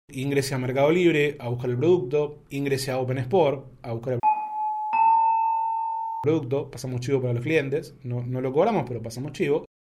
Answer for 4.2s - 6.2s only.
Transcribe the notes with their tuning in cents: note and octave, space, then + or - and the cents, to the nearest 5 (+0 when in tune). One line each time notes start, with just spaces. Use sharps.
A5 -45
A5 +40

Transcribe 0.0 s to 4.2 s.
ingrese a Mercado Libre a buscar el producto, ingrese a Open Sport a buscar el